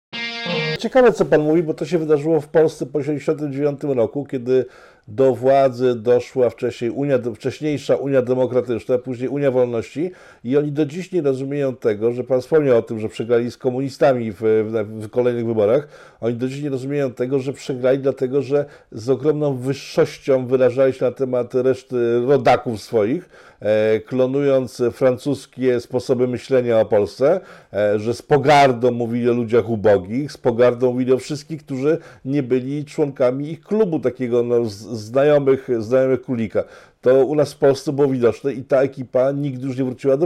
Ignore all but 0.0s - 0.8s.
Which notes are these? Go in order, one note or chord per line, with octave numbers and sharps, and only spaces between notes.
A#3
F3 G#3
D#3 A#3